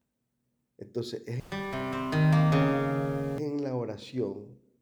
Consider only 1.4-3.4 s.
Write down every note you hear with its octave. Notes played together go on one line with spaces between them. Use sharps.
G3
C3
C4
D#3
A#3
C#3